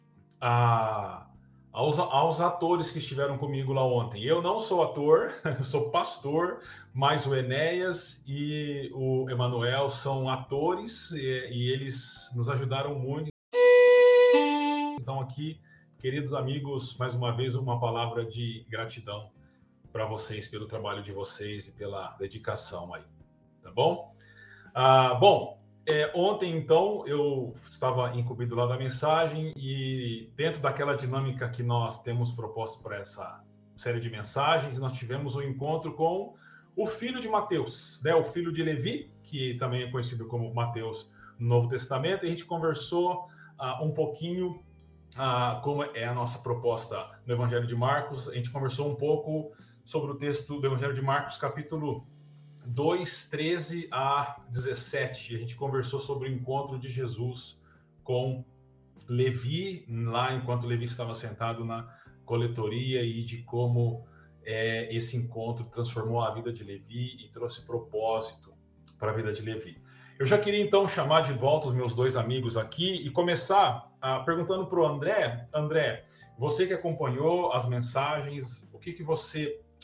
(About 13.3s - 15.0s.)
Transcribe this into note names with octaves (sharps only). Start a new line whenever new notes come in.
B4
D4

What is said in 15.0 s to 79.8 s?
Então, aqui, queridos amigos, mais uma vez, uma palavra de gratidão para vocês pelo trabalho de vocês e pela dedicação aí. Tá bom? Ah, bom, é, ontem, então, eu estava incumbido lá da mensagem e dentro daquela dinâmica que nós temos proposto para essa série de mensagens, nós tivemos um encontro com o filho de Mateus, né, o filho de Levi, que também é conhecido como Mateus no Novo Testamento, e a gente conversou uh, um pouquinho uh, como é a nossa proposta no Evangelho de Marcos, a gente conversou um pouco sobre o texto do Evangelho de Marcos, capítulo 2, 13 a 17, a gente conversou sobre o encontro de Jesus com Levi, lá enquanto Levi estava sentado na coletoria, e de como é, esse encontro transformou a vida de Levi e trouxe propósito para a vida de Levi. Eu já queria então chamar de volta os meus dois amigos aqui e começar ah, perguntando para o André. André, você que acompanhou as mensagens, o que, que você